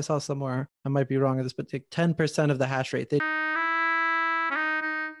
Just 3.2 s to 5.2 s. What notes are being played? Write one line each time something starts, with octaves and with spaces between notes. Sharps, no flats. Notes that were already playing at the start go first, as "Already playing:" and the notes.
Already playing: D#4
E4
C#4
D#4
D#4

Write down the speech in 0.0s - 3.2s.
saw somewhere, I might be wrong on this, but like 10% of the hash rate. They